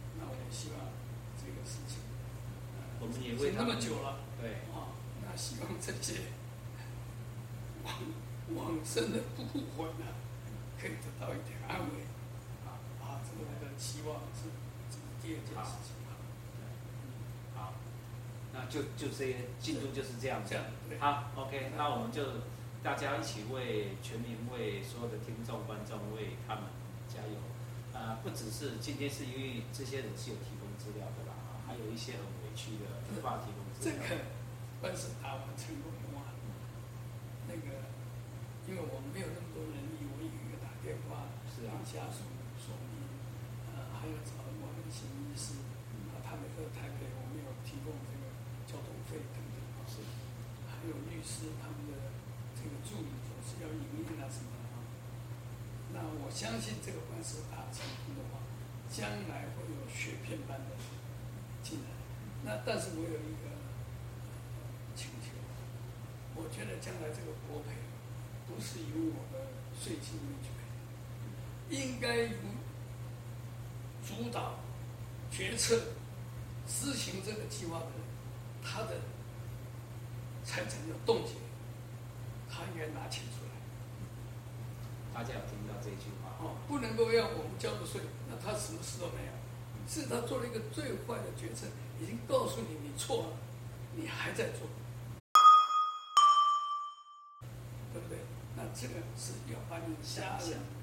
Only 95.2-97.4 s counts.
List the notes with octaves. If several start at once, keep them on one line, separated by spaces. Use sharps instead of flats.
D#6
D6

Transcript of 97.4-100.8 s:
对不对？那这个是要把你家人